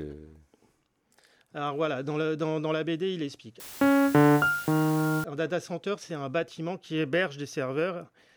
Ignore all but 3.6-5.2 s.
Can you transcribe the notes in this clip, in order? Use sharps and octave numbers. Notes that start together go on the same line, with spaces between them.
C#4
D3
F6
D#3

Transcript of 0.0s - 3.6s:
euh, alors voilà, dans, la BD, il explique.